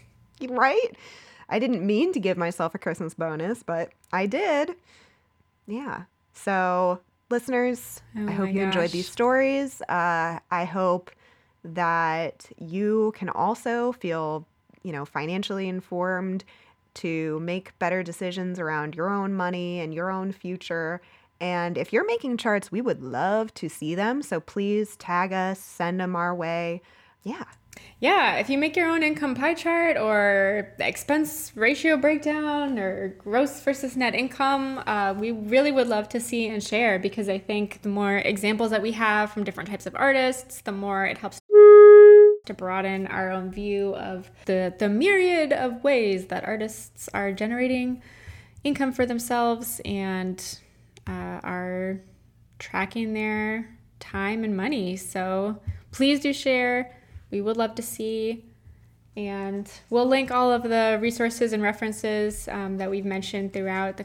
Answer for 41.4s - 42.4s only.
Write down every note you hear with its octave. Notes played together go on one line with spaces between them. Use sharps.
G#4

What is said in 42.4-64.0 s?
to broaden our own view of the, the myriad of ways that artists are generating income for themselves and uh, are tracking their time and money. So please do share. We would love to see. And we'll link all of the resources and references um, that we've mentioned throughout the